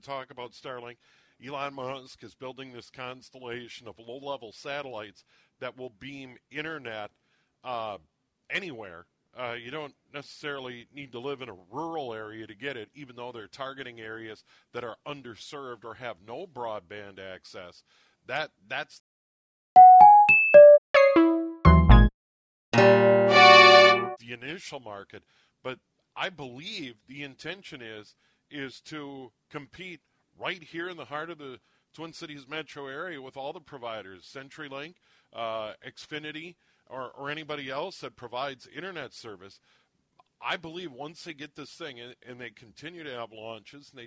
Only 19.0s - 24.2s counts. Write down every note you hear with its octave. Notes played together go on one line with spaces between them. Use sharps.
F#5
G#5
E7
D5
C#5 D5 D#6 C7
E4
D#2 E3 F#3 C6
G#1 A#2 G#3 G#6
A#2 G3
F#4 D5